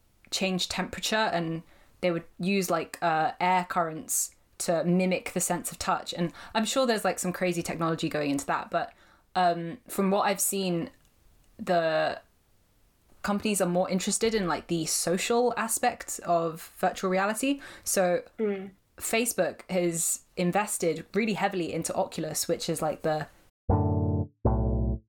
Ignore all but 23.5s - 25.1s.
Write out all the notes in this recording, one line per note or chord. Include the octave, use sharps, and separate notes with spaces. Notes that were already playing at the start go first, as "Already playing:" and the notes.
F#2 A2 D3
B1 A2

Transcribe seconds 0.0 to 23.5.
change temperature and they would use like uh, air currents to mimic the sense of touch. And I'm sure there's like some crazy technology going into that, but um, from what I've seen, the companies are more interested in like the social aspect of virtual reality. So Facebook has invested really heavily into Oculus, which is like the